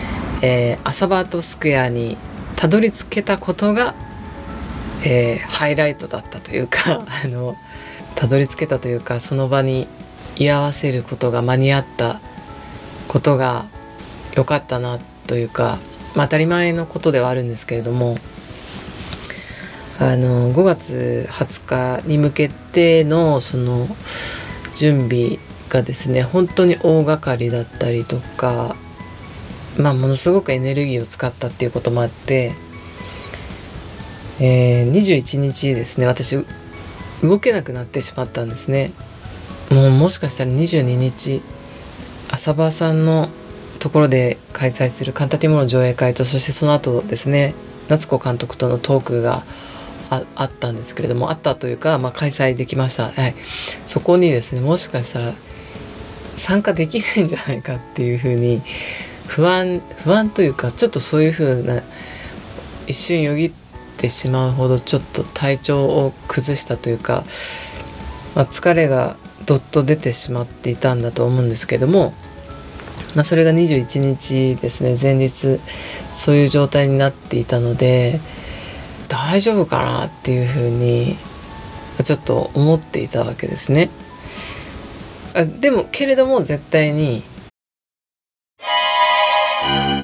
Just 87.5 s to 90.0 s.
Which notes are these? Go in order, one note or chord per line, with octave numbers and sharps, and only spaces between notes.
C#5 D#5 F5 G#5 B5 C6
C#2 F4 G5 F#6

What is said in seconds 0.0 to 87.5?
えー、アサバートスクエアにたどり着けたことが、えー、ハイライトだったというかあのたどり着けたというかその場に居合わせることが間に合ったことが良かったなというかまあ、当たり前のことではあるんですけれども あの5月20日に向けてのその 準備がですね本当に大掛かりだったりとか、まあ、ものすごくエネルギーを使ったっていうこともあって、えー、21日ですね私 動けなくなってしまったんですね。もうもしかしたら22日 浅場さんのところで開催するカンタティモの上映会とそしてその後ですね夏子監督とのトークがあったんですけれどもあったというか、まあ、開催できました、はい、そこにですねもしかしたら参加できないんじゃないかっていうふうに不安不安というかちょっとそういうふうな一瞬よぎってしまうほどちょっと体調を崩したというか、まあ、疲れがどっと出てしまっていたんだと思うんですけども まあ、それが21日ですね前日 そういう状態になっていたので大丈夫かなっていうふうにちょっと思っていたわけですね。あでもけれども絶対に